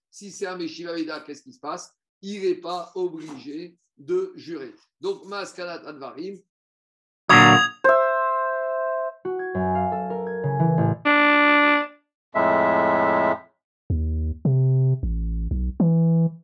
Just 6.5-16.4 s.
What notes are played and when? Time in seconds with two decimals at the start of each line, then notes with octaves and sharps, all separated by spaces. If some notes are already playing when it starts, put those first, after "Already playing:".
7.29 A#2 D3 F#3 D#6 G#6 F7
7.84 C5 E5
9.25 F#4
9.39 G#6
9.54 F#2
9.75 F5
9.92 A4
10.10 A#4
10.27 G#6
10.43 C#3
10.59 E3
10.78 A1
11.05 D4
12.35 F2 A2 G#3 E5
13.90 D#2
14.45 C3
15.03 A1
15.51 B1
15.80 E3